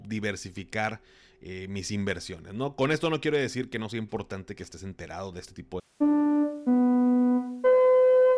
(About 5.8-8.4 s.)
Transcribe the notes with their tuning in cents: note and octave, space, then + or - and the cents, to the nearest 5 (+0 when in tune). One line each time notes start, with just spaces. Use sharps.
D4 +5
B3 +5
C5 -45